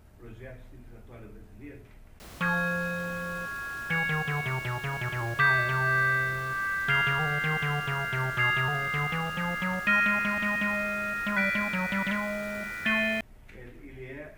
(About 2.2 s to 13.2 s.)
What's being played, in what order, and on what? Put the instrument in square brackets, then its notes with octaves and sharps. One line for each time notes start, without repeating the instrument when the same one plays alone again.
[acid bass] F3 [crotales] C#6 F6 G#6
[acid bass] E3 [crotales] G#6 C#7 F7
[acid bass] D#3
D3
C3
B2
C#3
B2
B2
A#2
[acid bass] C#3 [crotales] D6 G6 B6
[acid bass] C3
B2
C3
[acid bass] C#3 [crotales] F6 G#6 C7 F7
[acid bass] C#3
D#3
D3
D#3
D3
C#3
C3
[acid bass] B2 [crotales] D#6 G#6 C7 F7
[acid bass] C3
D3
C#3
D3
E3
F3
F#3
[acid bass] G#3 [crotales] F6 A#6 D#7
[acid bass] G#3
G#3
G#3
G#3
G#3
[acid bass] G3 [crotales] F#6 B6 D7
[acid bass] G#3
F#3
G3
G3
G#3
[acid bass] A3 [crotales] A6 C7 D#7 G7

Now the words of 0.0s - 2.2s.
projeto civilizatório brasileiro,